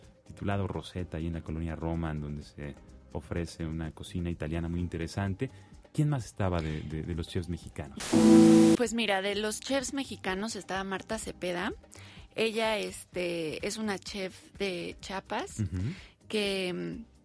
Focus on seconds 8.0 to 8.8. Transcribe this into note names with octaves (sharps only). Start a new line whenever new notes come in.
A2 E3 B3 E4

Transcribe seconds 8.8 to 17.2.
Pues mira, de los chefs mexicanos estaba Marta Cepeda. Ella este, es una chef de Chiapas que...